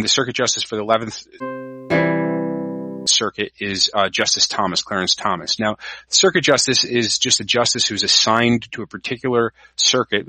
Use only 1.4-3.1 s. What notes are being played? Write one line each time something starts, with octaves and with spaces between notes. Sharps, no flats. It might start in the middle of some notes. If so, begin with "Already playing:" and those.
Already playing: C3 C5
C3 E3 G3